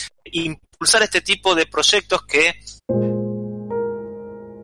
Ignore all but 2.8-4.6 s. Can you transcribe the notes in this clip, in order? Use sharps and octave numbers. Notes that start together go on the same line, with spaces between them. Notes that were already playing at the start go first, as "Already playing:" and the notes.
A#2 G#3 C5
A#4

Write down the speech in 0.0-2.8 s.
impulsar este tipo de proyectos que